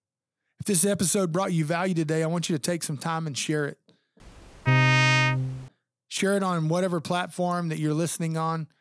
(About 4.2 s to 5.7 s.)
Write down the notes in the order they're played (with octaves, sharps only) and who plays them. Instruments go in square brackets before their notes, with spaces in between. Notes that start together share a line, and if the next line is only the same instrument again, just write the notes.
[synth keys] C3 [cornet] D#4